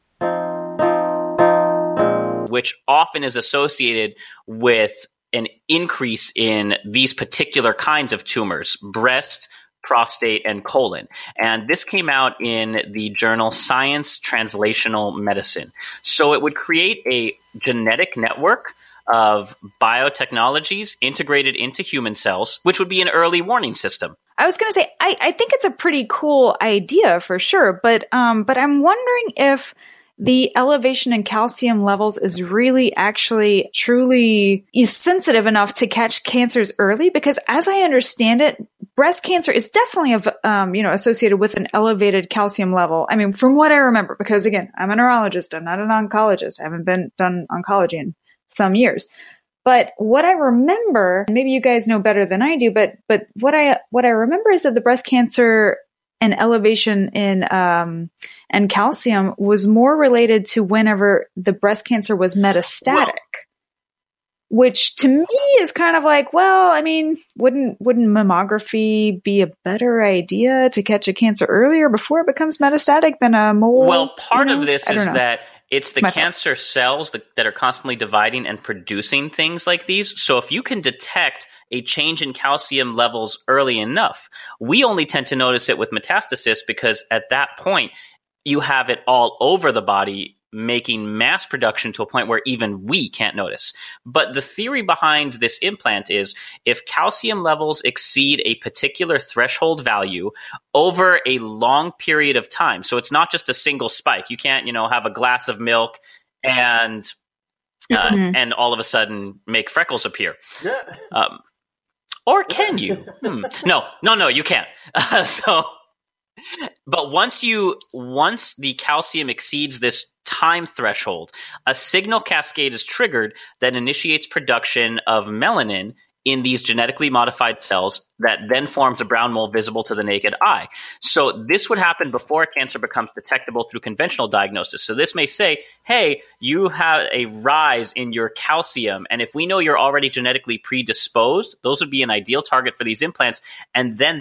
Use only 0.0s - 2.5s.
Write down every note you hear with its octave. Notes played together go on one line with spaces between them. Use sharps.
F3 C4 D#4
F3 C4 D#4
F3 C4 D#4
A#2 G#3 C4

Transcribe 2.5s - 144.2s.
which often is associated with an increase in these particular kinds of tumors, breast, prostate, and colon. And this came out in the journal Science Translational Medicine. So it would create a genetic network of biotechnologies integrated into human cells, which would be an early warning system. I was going to say, I, I think it's a pretty cool idea for sure, but um, but I'm wondering if the elevation in calcium levels is really actually truly sensitive enough to catch cancers early because as I understand it, breast cancer is definitely um, you know, associated with an elevated calcium level. I mean, from what I remember, because again, I'm a neurologist, I'm not an oncologist. I haven't been done oncology in some years. But what I remember, maybe you guys know better than I do, but but what I what I remember is that the breast cancer and elevation in um, and calcium was more related to whenever the breast cancer was metastatic. Which to me is kind of like, well, I mean, wouldn't wouldn't mammography be a better idea to catch a cancer earlier before it becomes metastatic than a mole? Well, part you know? of this is know. that it's the My cancer cells that, that are constantly dividing and producing things like these. So if you can detect a change in calcium levels early enough, we only tend to notice it with metastasis because at that point you have it all over the body making mass production to a point where even we can't notice. But the theory behind this implant is if calcium levels exceed a particular threshold value over a long period of time, so it's not just a single spike. You can't, you know, have a glass of milk and uh, Mhm. and all of a sudden make freckles appear. Yeah. Um, or can you? Hmm. No, no, no, you can't. Uh, so, but once you once the calcium exceeds this time threshold, a signal cascade is triggered that initiates production of melanin in these genetically modified cells that then forms a brown mole visible to the naked eye. So this would happen before cancer becomes detectable through conventional diagnosis. So this may say, hey, you have a rise in your calcium. And if we know you're already genetically predisposed, those would be an ideal target for these implants. And then